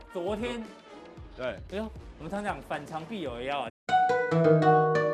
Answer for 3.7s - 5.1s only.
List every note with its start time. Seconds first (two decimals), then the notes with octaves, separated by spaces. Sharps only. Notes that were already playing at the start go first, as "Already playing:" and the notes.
3.89 F#5
4.09 B4
4.31 E3
4.44 D#3
4.62 F#4
4.95 D5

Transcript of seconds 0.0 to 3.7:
昨天。对。哎呦，我们常常讲反常必有妖啊！